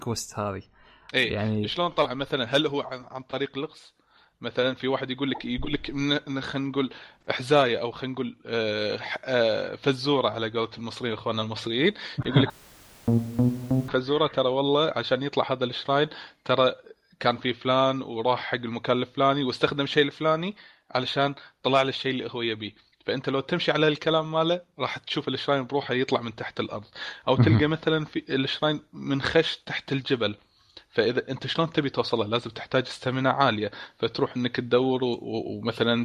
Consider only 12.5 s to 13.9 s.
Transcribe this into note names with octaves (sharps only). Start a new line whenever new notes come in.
A#2
B2
C3